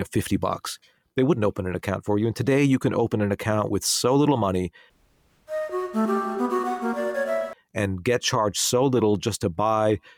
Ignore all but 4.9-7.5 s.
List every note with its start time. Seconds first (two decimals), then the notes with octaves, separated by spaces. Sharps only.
5.49 D#5
5.71 F#4
5.94 A3
6.07 G4
6.38 B3
6.50 F#4
6.65 F#5
6.81 A#3
6.95 D5
7.15 C#5
7.27 E5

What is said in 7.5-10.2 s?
and get charged so little just to buy